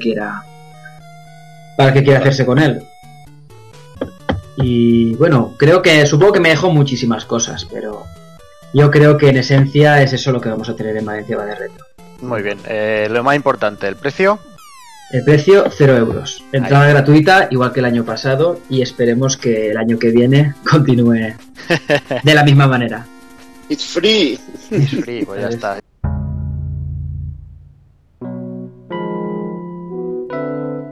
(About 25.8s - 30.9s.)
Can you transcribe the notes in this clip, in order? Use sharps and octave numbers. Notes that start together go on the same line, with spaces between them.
G#1 E2 C#3 G#3
B2 F#3
D#3 F3 F#3 G#3 B5
B3 E4 F#4
D3 C4 B4 E5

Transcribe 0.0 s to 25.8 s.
quiera para el que quiera hacerse con él. Y bueno, creo que supongo que me dejó muchísimas cosas, pero yo creo que en esencia es eso lo que vamos a tener en Valencia va de retro. Muy bien. Eh, lo más importante, el precio. El precio, 0 euros. Entrada gratuita, igual que el año pasado, y esperemos que el año que viene continúe de la misma manera. It's free. It's free, pues ya está.